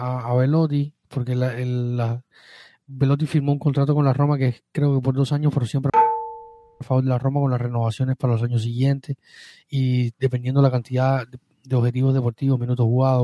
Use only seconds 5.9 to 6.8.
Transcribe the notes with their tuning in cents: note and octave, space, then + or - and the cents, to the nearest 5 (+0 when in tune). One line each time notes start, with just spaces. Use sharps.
A#4 +0 A5 +0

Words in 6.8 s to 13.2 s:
a favor de la Roma con las renovaciones para los años siguientes. Y dependiendo la cantidad de, de objetivos deportivos, minutos jugados,